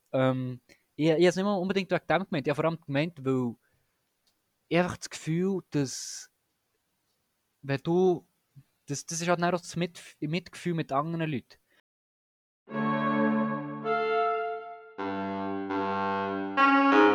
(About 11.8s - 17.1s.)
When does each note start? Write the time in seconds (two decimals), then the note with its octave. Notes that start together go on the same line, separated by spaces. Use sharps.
12.71 D3 A3 C#5
13.85 A4 F5
14.98 G2
15.70 G2
16.57 C#4
16.92 G#2